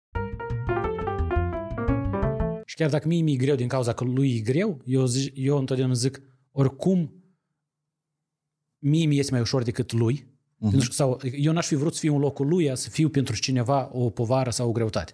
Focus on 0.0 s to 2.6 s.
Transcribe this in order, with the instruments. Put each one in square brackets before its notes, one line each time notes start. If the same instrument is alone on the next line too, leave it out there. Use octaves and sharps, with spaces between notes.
[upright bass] G2 [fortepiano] A#4
[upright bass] A2
[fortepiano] A#4
[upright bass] A#2
[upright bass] A2 [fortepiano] F4
[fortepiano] G4
[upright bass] F2 [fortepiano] A4
[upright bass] G2 [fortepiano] A4
[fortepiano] G4
[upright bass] E2
[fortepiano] F4
[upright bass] F2
[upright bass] G2 [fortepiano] E4
[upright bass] A2
[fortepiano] A#3
[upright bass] A#2 [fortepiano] C#4
[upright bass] G2
[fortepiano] G3
[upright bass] C#3 [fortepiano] A3
[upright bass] E3 [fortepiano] A3